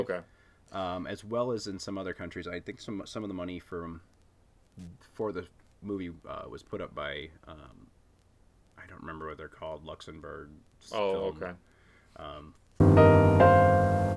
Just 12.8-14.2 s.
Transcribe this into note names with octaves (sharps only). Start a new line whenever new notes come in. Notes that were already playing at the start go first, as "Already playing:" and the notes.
Already playing: G1 F2 D#3 G3
A#4 D#5
C5 F5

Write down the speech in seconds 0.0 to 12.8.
Okay. Um, as well as in some other countries. I think some some of the money from for the movie uh, was put up by um, I don't remember what they're called, Luxembourg. Oh, Film- okay.